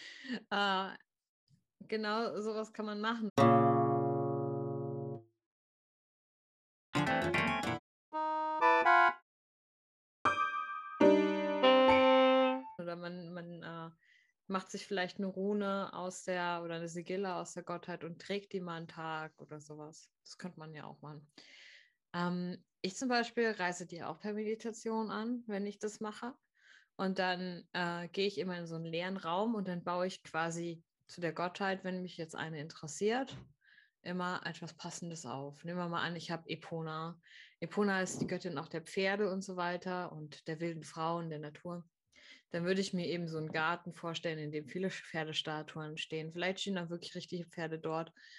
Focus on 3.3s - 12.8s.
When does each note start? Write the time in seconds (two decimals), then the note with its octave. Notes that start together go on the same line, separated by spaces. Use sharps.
3.38 A#2 C#3
6.95 D3 F3 D4 F5 G#5
7.06 E3 G3 A3 C4 D4
7.22 C#4 F4
7.34 G3 A3 A#3 C4 C#4
7.47 G#5
7.63 A#2 D3 E3 E4
8.13 D#4
8.61 E4 B4 A5 D6
8.85 F4 F5 F#5 G#5 B5
10.25 D6 D#6 G6
11.00 G3 D4 D#4
11.63 C4
11.88 A5 C#7 D7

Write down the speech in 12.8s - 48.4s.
Oder man, man äh, macht sich vielleicht eine Rune aus der oder eine Sigille aus der Gottheit und trägt die mal einen Tag oder sowas. Das könnte man ja auch machen. Ähm, ich zum Beispiel reise dir auch per Meditation an, wenn ich das mache. Und dann äh, gehe ich immer in so einen leeren Raum und dann baue ich quasi zu der Gottheit, wenn mich jetzt eine interessiert, immer etwas Passendes auf. Nehmen wir mal an, ich habe Epona. Epona ist die Göttin auch der Pferde und so weiter und der wilden Frauen, der Natur. Dann würde ich mir eben so einen Garten vorstellen, in dem viele Pferdestatuen stehen. Vielleicht stehen auch wirklich richtige Pferde dort.